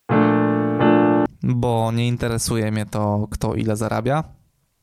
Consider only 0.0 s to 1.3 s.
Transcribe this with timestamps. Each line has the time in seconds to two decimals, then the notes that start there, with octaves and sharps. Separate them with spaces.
0.09 A#2 F3 A3 D4
0.79 A#2 F3 A3 D4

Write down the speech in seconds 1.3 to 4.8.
bo nie interesuje mnie to, kto ile zarabia.